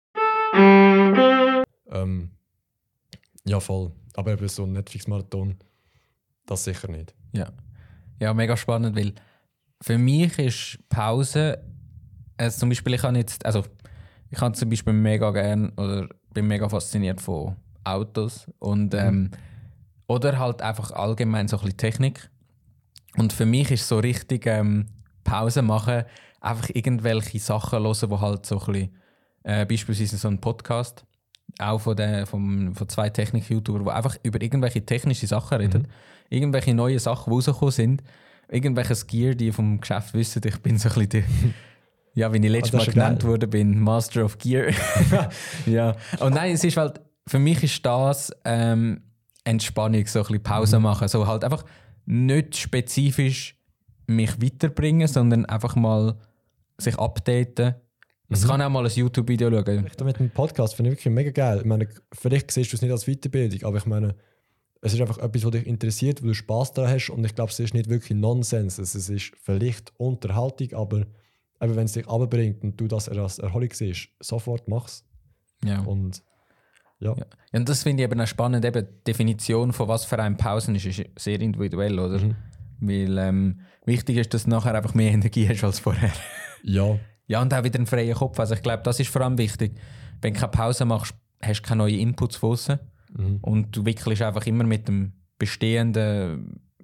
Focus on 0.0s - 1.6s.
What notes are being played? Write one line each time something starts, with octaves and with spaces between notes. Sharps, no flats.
A4
G3
C4